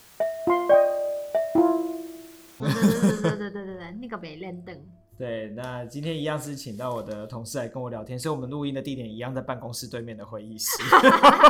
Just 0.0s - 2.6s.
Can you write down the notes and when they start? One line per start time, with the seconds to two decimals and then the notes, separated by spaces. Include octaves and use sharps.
0.20 E5
0.47 F4 C6
0.69 D5 D#5 G5 C#6
1.35 E5
1.55 E4 F4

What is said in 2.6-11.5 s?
对对对对对对对对，那个没练凳。对，那今天一样是请到我的同事来跟我聊天，所以我们录音的地点一样在办公室对面的会议室。